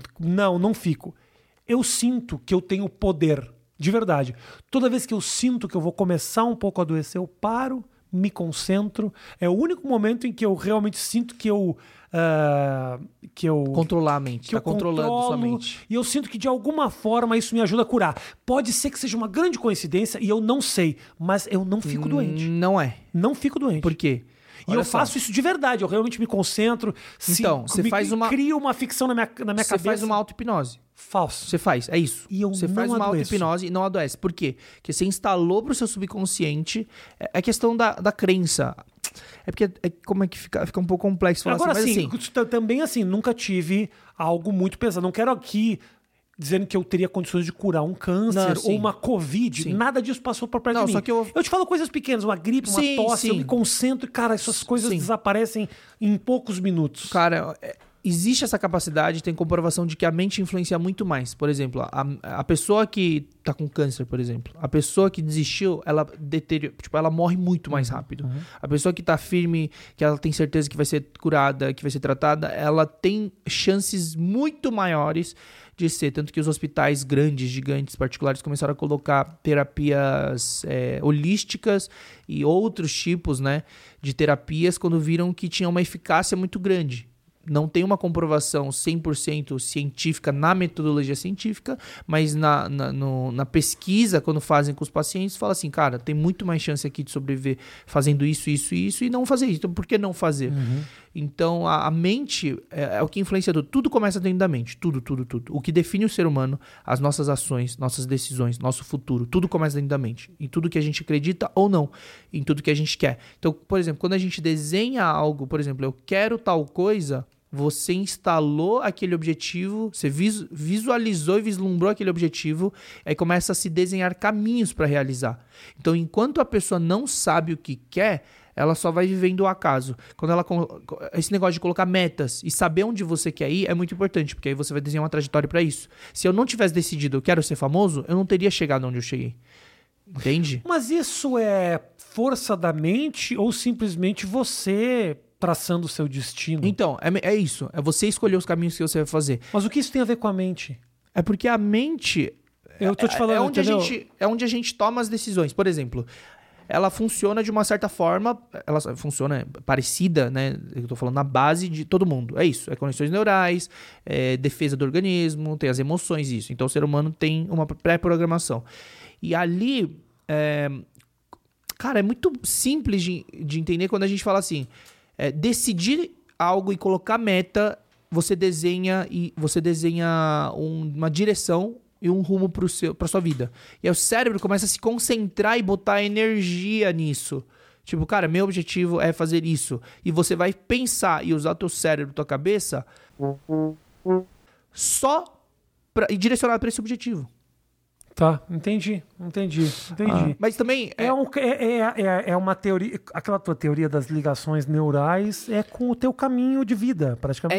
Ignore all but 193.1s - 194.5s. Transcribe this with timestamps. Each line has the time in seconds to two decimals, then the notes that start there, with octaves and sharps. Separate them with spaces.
193.21 C#3
193.49 D#3
194.07 F#3